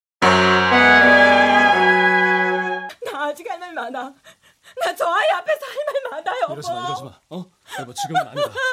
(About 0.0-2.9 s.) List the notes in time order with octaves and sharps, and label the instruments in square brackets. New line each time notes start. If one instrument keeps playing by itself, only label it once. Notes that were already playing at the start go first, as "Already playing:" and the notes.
[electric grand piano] F#2 [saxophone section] F#3 [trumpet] C5
[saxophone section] G#3 B3 [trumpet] F#5 [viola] G#5
[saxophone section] G3 G#3 B3 [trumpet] D5
[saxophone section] F#3 [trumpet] B4